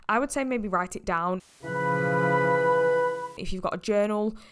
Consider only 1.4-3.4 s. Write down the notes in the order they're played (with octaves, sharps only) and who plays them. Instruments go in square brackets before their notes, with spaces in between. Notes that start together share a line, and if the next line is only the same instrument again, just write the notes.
[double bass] C#3 F3 [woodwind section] E3 B4 B5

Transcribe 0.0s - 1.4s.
I would say maybe write it down.